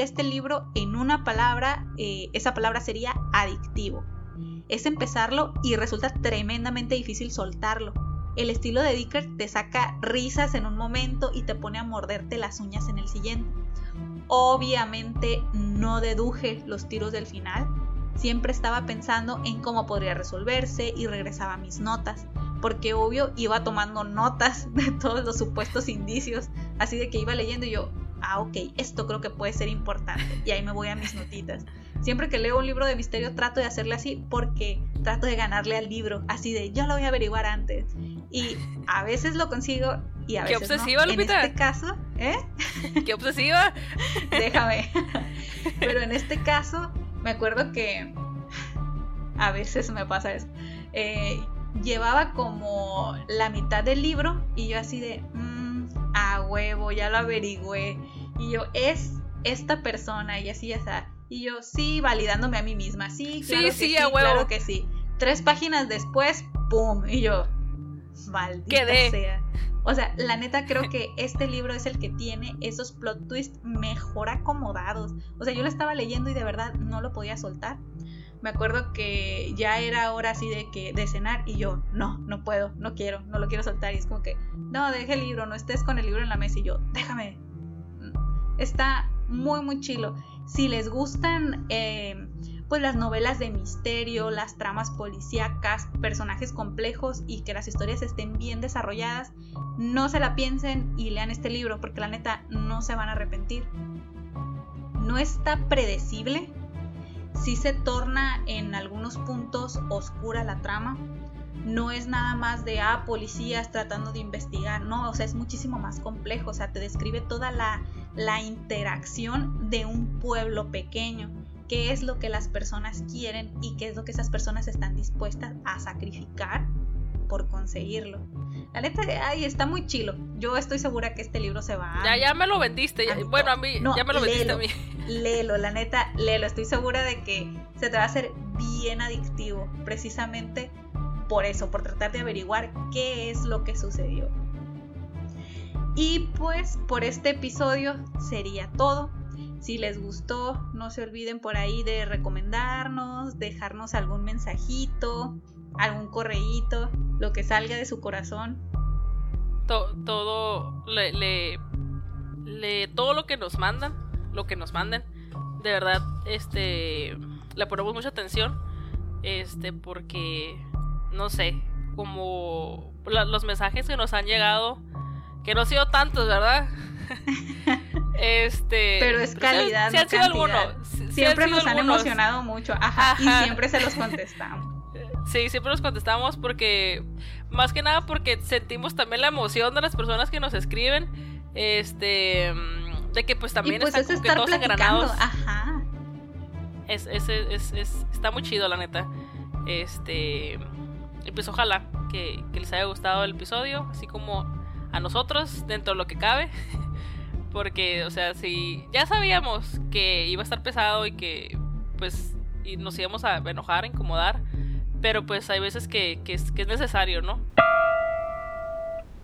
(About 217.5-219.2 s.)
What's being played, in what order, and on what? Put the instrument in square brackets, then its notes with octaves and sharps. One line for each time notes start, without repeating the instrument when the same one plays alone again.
[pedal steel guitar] E5 F5 D6 D#6 F6